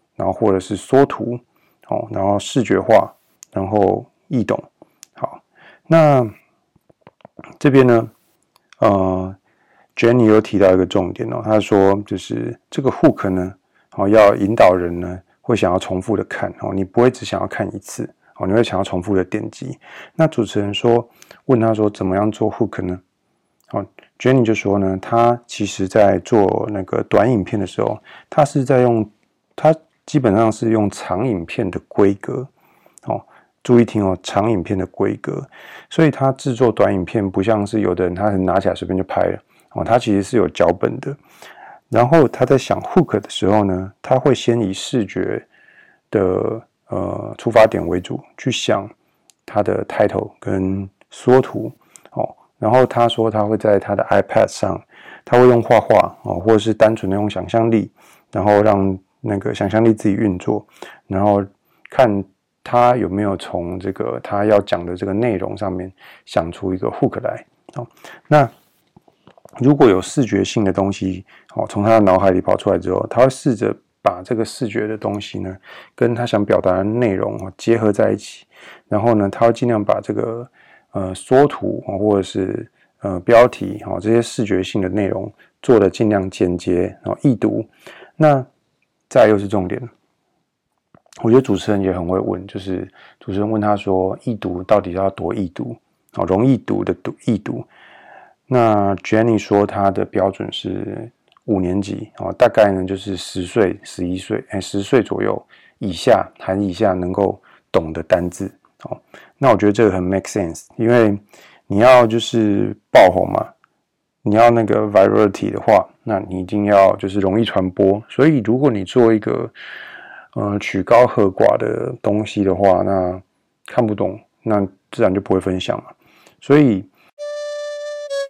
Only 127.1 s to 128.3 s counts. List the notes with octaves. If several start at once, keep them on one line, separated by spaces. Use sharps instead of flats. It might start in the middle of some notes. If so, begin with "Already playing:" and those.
D5
C#5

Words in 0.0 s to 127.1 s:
然后或者是缩图哦，然后视觉化，然后易懂。好，那这边呢，呃，Jenny 又提到一个重点哦，他说就是这个 hook 呢，哦，要引导人呢会想要重复的看哦，你不会只想要看一次。哦，你会想要重复的点击。那主持人说，问他说，怎么样做 hook 呢？哦 Jenny 就说呢，他其实在做那个短影片的时候，他是在用，他基本上是用长影片的规格，哦，注意听哦，长影片的规格，所以他制作短影片不像是有的人，他拿起来随便就拍了，哦，他其实是有脚本的。然后他在想 hook 的时候呢，他会先以视觉 的呃出发点为主，去想 他的 title 跟缩图 哦。然后他说他会在他的 iPad 上，他会用画画哦，或者是单纯的用想象力，然后让那个想象力自己运作，然后看他有没有从这个他要讲的这个内容上面 想出一个 hook 来 哦。那如果有视觉性的东西，哦，从他的脑海里跑出来之后，他会试着把这个视觉的东西呢，跟他想表达的内容哦结合在一起，然后呢，他会尽量把这个呃缩图啊，或者是呃标题啊这些视觉性的内容做的尽量简洁，然后易读。那再又是重点，我觉得主持人也很会问，就是主持人问他说，易读到底要多易读？哦，容易读的读易读。那 Jenny 说，她的标准是 五年级哦，大概呢就是十岁、十一岁，哎，十岁左右以下，含以下能够懂的单字哦。那我觉得这个很 make sense，因为 你要就是爆红嘛，你要那个 virality 的话，那你一定要就是容易传播。所以如果你做一个呃曲高和寡的东西的话，那看不懂，那自然就不会分享了。所以。